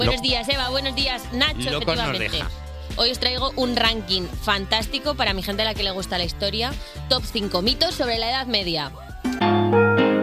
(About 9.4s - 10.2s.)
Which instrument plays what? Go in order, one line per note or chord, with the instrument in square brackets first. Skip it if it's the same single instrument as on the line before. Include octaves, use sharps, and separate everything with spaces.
[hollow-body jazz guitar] G#2 F4 A5
[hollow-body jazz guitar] G#2 [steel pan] A#4 G#5
[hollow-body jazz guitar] G#3 C4 D#4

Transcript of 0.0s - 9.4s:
Buenos días, Eva. Buenos días, Nacho. Locos nos efectivamente. deja. Hoy os traigo un ranking fantástico para mi gente a la que le gusta la historia. Top 5 mitos sobre la Edad Media.